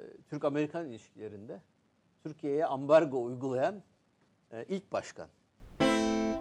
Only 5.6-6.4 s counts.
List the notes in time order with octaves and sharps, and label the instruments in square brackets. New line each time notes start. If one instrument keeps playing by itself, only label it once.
[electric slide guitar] A3 [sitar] C4 E4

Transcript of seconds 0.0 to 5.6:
Türk-Amerikan ilişkilerinde Türkiye'ye ambargo uygulayan e, ilk başkan.